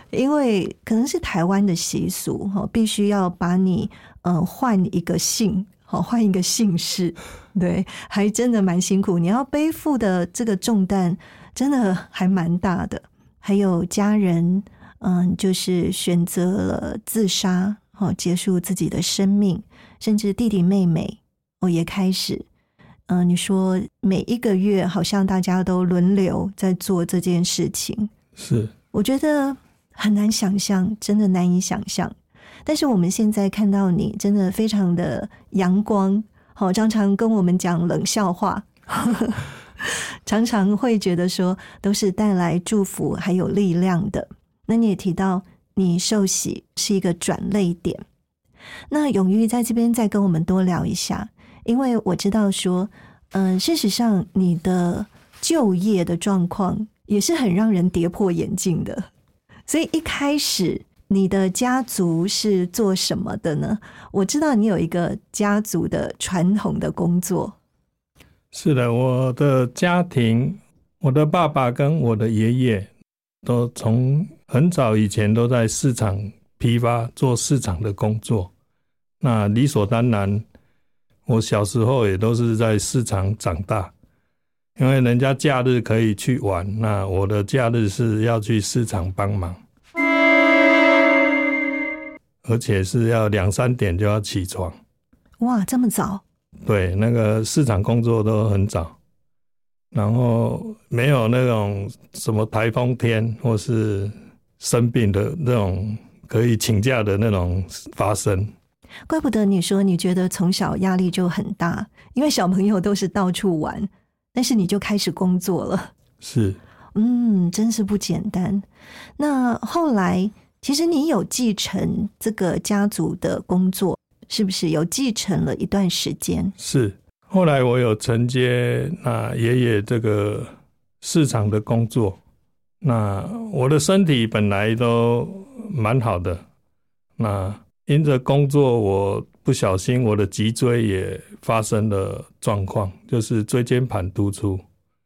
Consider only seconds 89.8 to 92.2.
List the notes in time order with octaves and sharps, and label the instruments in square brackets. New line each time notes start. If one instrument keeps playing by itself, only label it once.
[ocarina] C#4 [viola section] D#4 C#5 D5 [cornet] E4 [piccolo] C7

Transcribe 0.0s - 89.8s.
因为可能是台湾的习俗哈，必须要把你呃换一个姓，好换一个姓氏，对，还真的蛮辛苦。你要背负的这个重担真的还蛮大的。还有家人，嗯，就是选择了自杀，好结束自己的生命，甚至弟弟妹妹哦也开始，嗯，你说每一个月好像大家都轮流在做这件事情，是。我觉得很难想象，真的难以想象。但是我们现在看到你，真的非常的阳光，好，常常跟我们讲冷笑话，常常会觉得说都是带来祝福还有力量的。那你也提到你受洗是一个转泪点，那永玉在这边再跟我们多聊一下，因为我知道说，嗯，事实上你的就业的状况。也是很让人跌破眼镜的，所以一开始你的家族是做什么的呢？我知道你有一个家族的传统的工作。是的，我的家庭，我的爸爸跟我的爷爷都从很早以前都在市场批发做市场的工作。那理所当然，我小时候也都是在市场长大。因为人家假日可以去玩，那我的假日是要去市场帮忙，